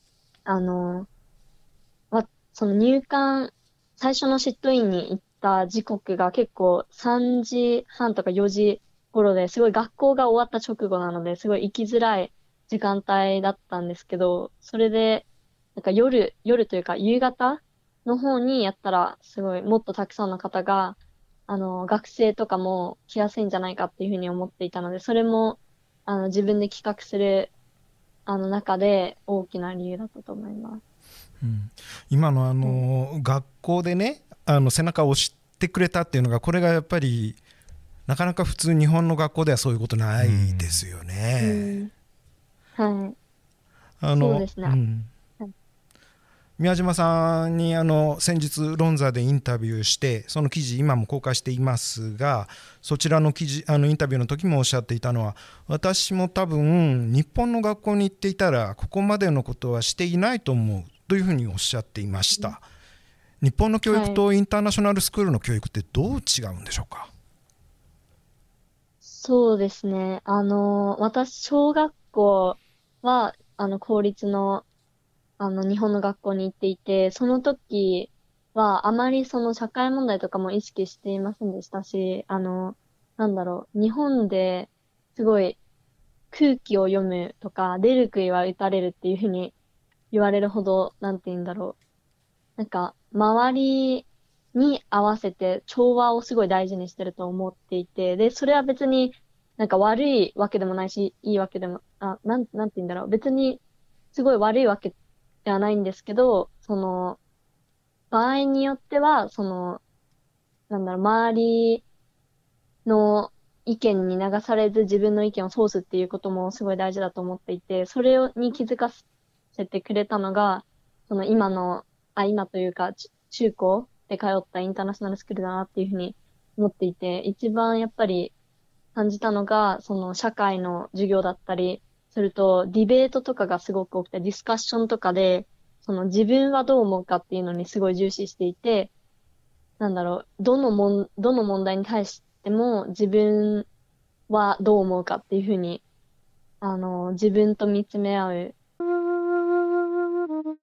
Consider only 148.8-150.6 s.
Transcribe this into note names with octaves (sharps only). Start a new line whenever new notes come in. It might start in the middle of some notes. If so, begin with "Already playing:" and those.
Already playing: F4
D#4
D#4